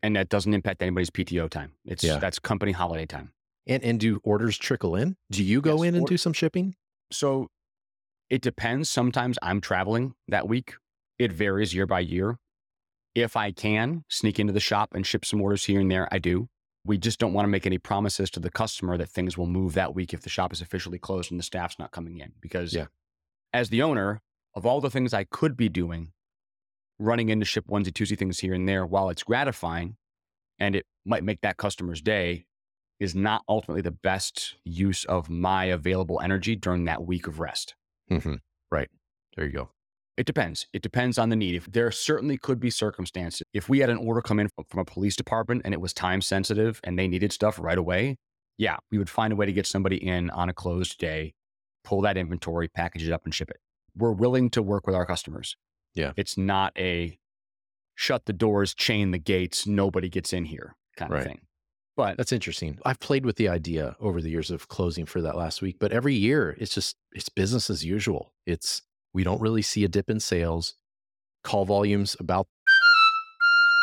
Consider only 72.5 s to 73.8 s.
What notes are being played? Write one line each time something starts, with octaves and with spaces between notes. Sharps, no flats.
G6
F6
E6
F6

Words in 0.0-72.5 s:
And that doesn't impact anybody's PTO time. It's yeah. that's company holiday time. And and do orders trickle in? Do you go yes, in and or- do some shipping? So it depends. Sometimes I'm traveling that week. It varies year by year. If I can sneak into the shop and ship some orders here and there, I do. We just don't want to make any promises to the customer that things will move that week if the shop is officially closed and the staff's not coming in. Because yeah. as the owner, of all the things I could be doing, running into ship onesie twosie things here and there, while it's gratifying and it might make that customer's day, is not ultimately the best use of my available energy during that week of rest. hmm Right. There you go. It depends. It depends on the need. If there certainly could be circumstances. If we had an order come in from a police department and it was time sensitive and they needed stuff right away, yeah, we would find a way to get somebody in on a closed day, pull that inventory, package it up and ship it. We're willing to work with our customers. Yeah. It's not a shut the doors, chain the gates, nobody gets in here kind Right. of thing. But That's interesting. I've played with the idea over the years of closing for that last week, but every year it's just it's business as usual. It's we don't really see a dip in sales. Call volumes about